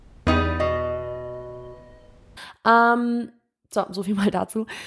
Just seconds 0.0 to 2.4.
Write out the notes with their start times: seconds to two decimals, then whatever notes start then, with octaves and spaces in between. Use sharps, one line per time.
0.27 E2 G3 D#4 B4
0.60 B2 D#5